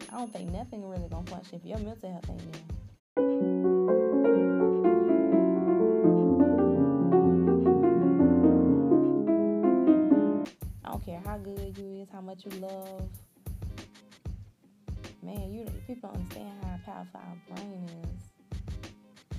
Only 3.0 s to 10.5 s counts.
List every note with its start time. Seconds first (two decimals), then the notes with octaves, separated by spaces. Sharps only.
3.17 C#4 B4
3.40 F#3
3.64 F#4
3.88 A3 C5
4.12 C#4
4.24 A#4
4.36 F#3
4.60 F#4 A4
4.84 A3 F4
5.08 C#4 E4
5.32 F#3 E4
5.56 F#4
5.68 F4
5.80 A3
6.04 F3 D#4
6.22 C#4
6.28 F2
6.40 D4
6.52 A#3
6.58 G4
6.75 C#3
7.00 F3
7.12 F#4
7.23 F2
7.47 A#3 G4
7.66 F#4
7.72 C#3
7.83 F4
7.95 F3
8.01 C#4
8.19 F2 D4
8.43 A#3 D#4
8.67 C#3
8.91 D#4 F4
9.15 G#3
9.27 E4
9.38 G#3
9.63 C4 F4
9.87 D#4 F4
10.11 G#3 D4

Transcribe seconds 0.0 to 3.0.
I don't think nothing really gonna function if your mental health ain't there.